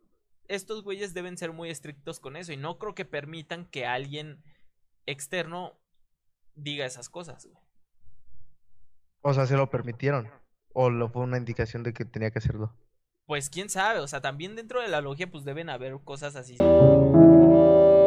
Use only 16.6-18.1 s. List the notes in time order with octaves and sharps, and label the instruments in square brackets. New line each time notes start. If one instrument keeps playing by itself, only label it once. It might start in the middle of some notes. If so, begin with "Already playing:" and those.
Already playing: [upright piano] E2 [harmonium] G3
[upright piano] C#3
[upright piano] E3 [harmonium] G#3
[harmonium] G3
F#3
G3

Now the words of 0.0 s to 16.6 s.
estos güeyes deben ser muy estrictos con eso y no creo que permitan que alguien externo diga esas cosas, güey. O sea, se lo permitieron. ¿O lo fue una indicación de que tenía que hacerlo? Pues quién sabe, o sea, también dentro de la logia pues deben haber cosas así